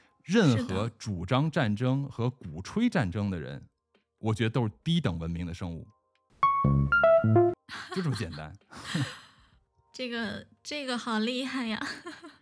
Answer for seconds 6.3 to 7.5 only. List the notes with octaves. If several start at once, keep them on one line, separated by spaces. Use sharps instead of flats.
C#6
C#2
F6
E5
A2
F4